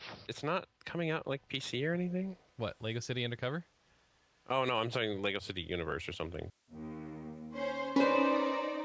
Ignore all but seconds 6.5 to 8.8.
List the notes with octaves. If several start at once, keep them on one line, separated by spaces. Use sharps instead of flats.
D#2
C#4 C5
C#4 D#4 B4 C5 D5